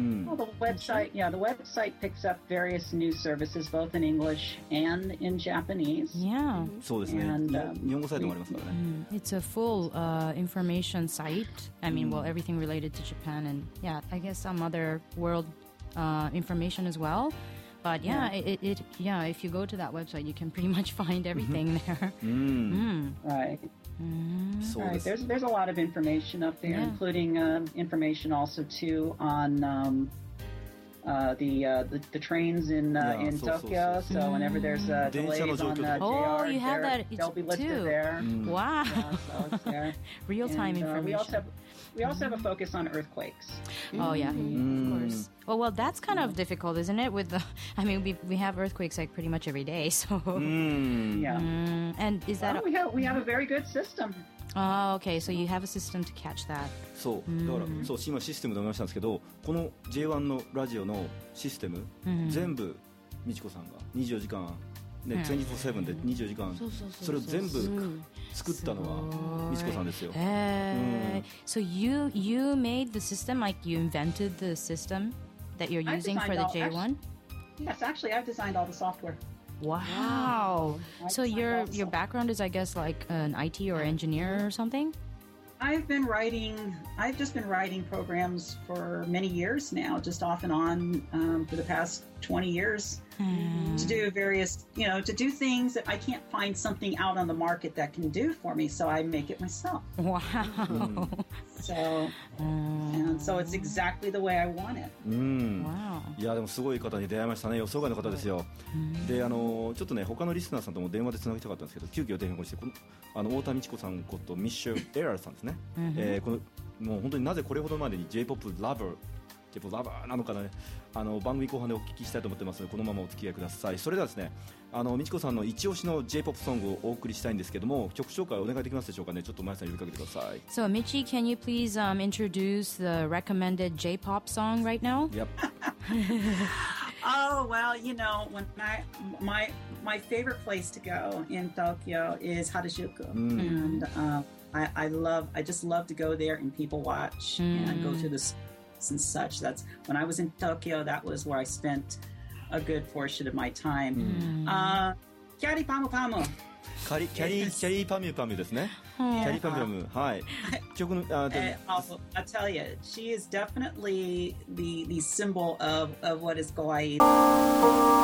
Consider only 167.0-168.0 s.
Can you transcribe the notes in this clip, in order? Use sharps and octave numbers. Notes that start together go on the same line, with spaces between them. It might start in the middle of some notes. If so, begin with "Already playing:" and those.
Already playing: A#3 C4 D4
A#3